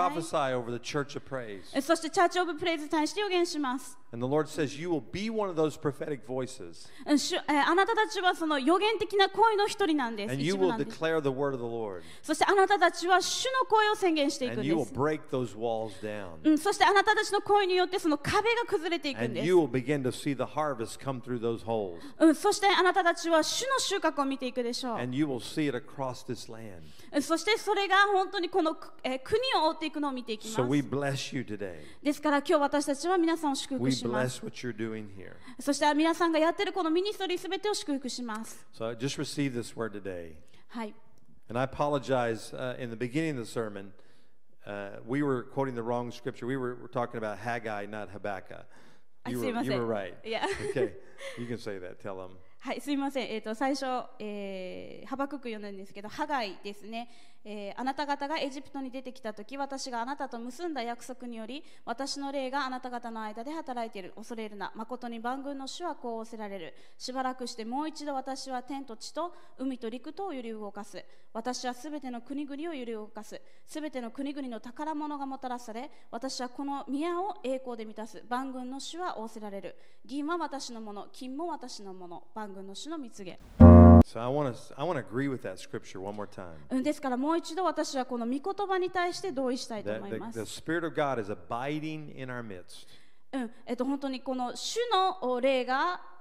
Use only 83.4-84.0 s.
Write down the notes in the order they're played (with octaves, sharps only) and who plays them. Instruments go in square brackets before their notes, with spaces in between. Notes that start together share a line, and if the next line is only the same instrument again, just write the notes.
[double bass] F2 [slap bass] A#3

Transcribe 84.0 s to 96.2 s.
So I want to I want to agree with that scripture one more time. うんですからもう一度私はこの御言葉に対して同意したいと思い the, ま the す。Spirit of God is abiding in our midst, うんえっと、本当にこの主の霊が、